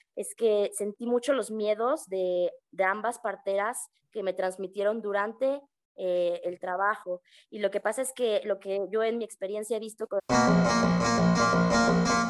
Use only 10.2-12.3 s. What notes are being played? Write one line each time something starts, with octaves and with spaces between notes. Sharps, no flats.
B2 A#3
A#1
A#2 A#3
A#1
A#2 A#3
A#1
A#2 A#3
A#1
A#2 A#3
A#1
A#2 A#3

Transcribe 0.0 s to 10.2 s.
es que sentí mucho los miedos de, ambas parteras que me transmitieron durante eh, el trabajo. Y lo que pasa es que lo que yo en mi experiencia he visto con